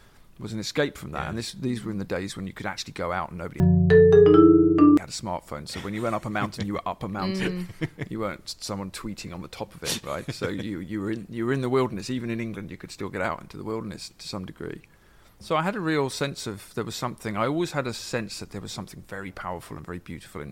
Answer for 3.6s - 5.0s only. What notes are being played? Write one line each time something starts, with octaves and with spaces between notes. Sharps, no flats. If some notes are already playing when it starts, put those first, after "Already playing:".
Already playing: F#2 D3 F3
A4
G#4
D#4
E4
D4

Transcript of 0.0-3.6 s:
was an escape from that. Yeah. And this, these were in the days when you could actually go out and nobody